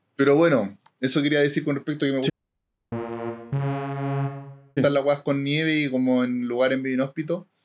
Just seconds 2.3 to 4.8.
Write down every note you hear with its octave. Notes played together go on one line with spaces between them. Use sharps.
A#2
C#3